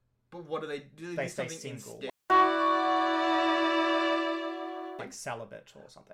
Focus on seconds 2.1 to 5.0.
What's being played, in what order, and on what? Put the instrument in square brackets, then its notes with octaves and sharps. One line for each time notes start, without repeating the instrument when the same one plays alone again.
[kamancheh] E4 D5 [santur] F#4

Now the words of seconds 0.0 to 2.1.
But what do they do? They, They stay single, instead?